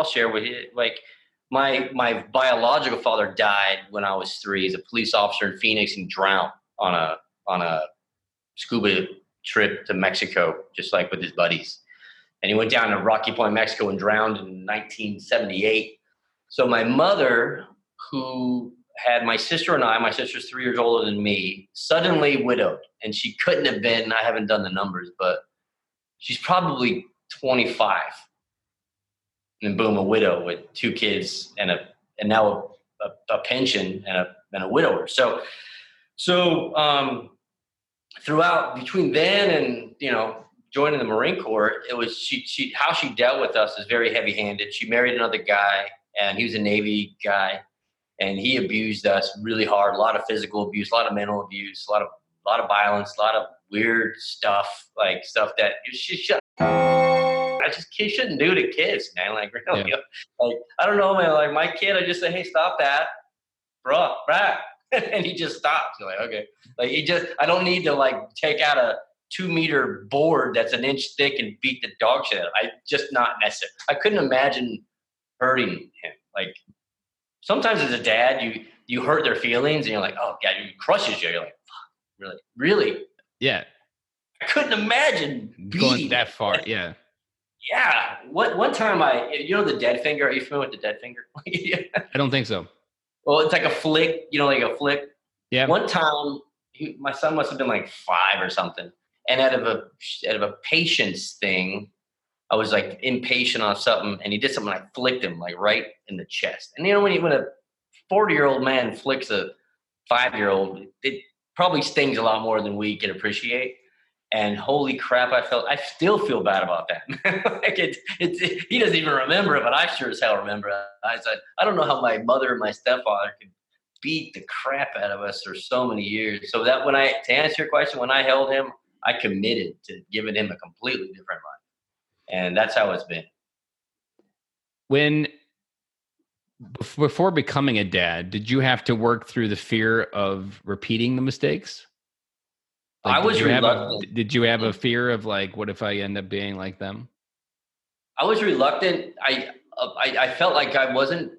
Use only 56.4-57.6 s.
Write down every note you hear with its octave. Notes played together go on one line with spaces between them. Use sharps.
E2 C4 C#6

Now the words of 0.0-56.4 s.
I'll share with you. Like my my biological father died when I was three. He's a police officer in Phoenix and drowned on a on a scuba trip to Mexico, just like with his buddies. And he went down to Rocky Point, Mexico, and drowned in 1978. So my mother, who had my sister and I, my sister's three years older than me, suddenly widowed, and she couldn't have been. I haven't done the numbers, but she's probably 25. And boom, a widow with two kids and a and now a, a, a pension and a and a widower. So so um, throughout between then and you know joining the Marine Corps, it was she she how she dealt with us is very heavy handed. She married another guy and he was a Navy guy and he abused us really hard. A lot of physical abuse, a lot of mental abuse, a lot of a lot of violence, a lot of weird stuff, like stuff that you should, should